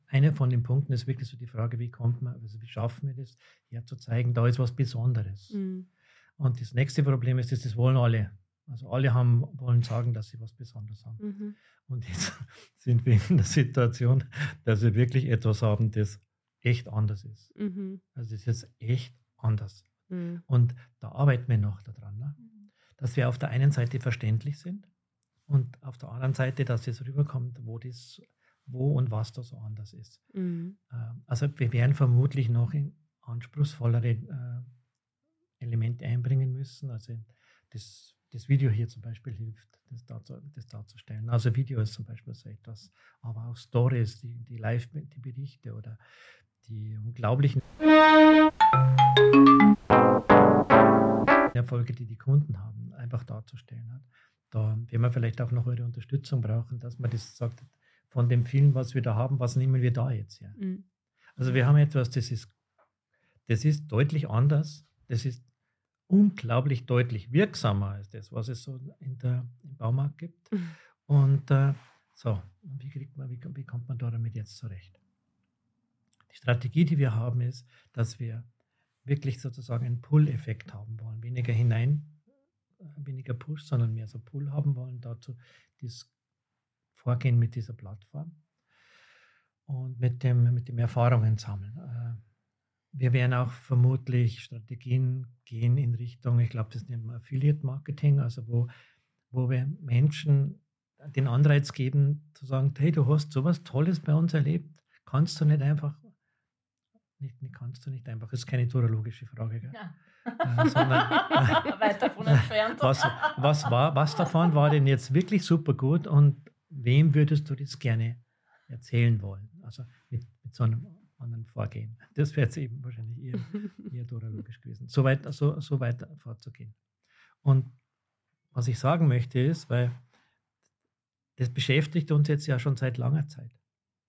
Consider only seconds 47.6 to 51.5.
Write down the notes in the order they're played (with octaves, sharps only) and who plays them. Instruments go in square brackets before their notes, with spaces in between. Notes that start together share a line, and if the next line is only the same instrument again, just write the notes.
[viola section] D#4
[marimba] A5
C3
G#5
G#4
C#4
D6
G#3
[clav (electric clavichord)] G#2 B2 C4
G2 B2 D3 F#3 G#3
A2 C#3 G3 A3 C4 C#4
C#4 D4 E4 G4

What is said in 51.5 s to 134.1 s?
Erfolge, die die Kunden haben, einfach darzustellen hat. Da werden wir vielleicht auch noch eure Unterstützung brauchen, dass man das sagt, von dem Film, was wir da haben, was nehmen wir da jetzt her? Mhm. Also wir haben etwas, das ist, das ist deutlich anders, das ist unglaublich deutlich wirksamer als das, was es so in der, im Baumarkt gibt. Mhm. Und äh, so, wie, kriegt man, wie, wie kommt man da damit jetzt zurecht? Die Strategie, die wir haben, ist, dass wir wirklich sozusagen einen Pull-Effekt haben wollen. Weniger hinein, äh, weniger Push, sondern mehr so Pull haben wollen. Dazu das Vorgehen mit dieser Plattform und mit dem, mit dem Erfahrungen sammeln. Äh, wir werden auch vermutlich Strategien gehen in Richtung, ich glaube, das nennt man Affiliate Marketing, also wo, wo wir Menschen den Anreiz geben, zu sagen, hey, du hast sowas Tolles bei uns erlebt, kannst du nicht einfach, nicht, nicht kannst du nicht einfach, das ist keine torologische Frage, gell? Ja. Äh, sondern, Weit davon entfernt. was, was, war, was davon war denn jetzt wirklich super gut und wem würdest du das gerne erzählen wollen? Also mit, mit so einem anderen Vorgehen. Das wäre jetzt eben wahrscheinlich eher, eher torologisch gewesen. So weit, so, so weit vorzugehen. Und was ich sagen möchte ist, weil das beschäftigt uns jetzt ja schon seit langer Zeit,